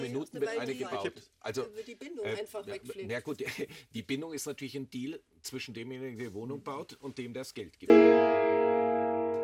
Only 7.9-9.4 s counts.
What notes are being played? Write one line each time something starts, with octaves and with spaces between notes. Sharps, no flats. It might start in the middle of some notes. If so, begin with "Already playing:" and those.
Already playing: A#3 E4 G#4